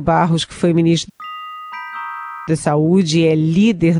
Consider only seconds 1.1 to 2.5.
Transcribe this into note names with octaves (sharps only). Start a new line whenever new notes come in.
D#6 B6 F7
A#5 B5 G6 B6 D7
A#5 C#6 D#6 E6 G6